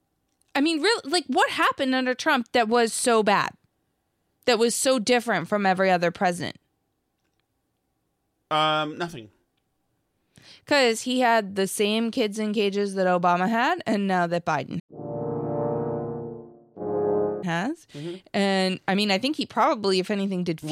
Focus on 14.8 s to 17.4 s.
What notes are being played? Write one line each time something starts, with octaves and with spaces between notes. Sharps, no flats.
A1 E2 A#2 D3
D2 G#2 F3 G#3 D4 G#4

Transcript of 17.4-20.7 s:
has. And I mean, I think he probably, if anything, did fewer.